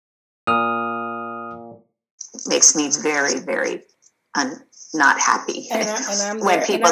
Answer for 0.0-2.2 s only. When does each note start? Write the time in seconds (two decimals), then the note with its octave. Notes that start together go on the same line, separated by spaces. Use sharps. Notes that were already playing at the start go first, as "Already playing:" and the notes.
0.47 A#2 D#6 F6